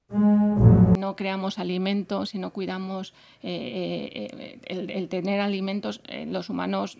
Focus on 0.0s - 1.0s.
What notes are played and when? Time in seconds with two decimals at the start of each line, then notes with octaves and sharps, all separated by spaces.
0.13 G#3
0.58 A1 F2 F#3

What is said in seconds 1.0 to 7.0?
no creamos alimentos, si no cuidamos eh, el, tener alimentos, los humanos